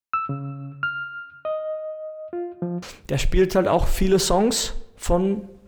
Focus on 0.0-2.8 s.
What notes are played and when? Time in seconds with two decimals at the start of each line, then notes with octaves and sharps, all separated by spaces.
0.13 E6
0.29 C#3
0.83 F6
1.45 D#5
2.33 F4
2.62 F3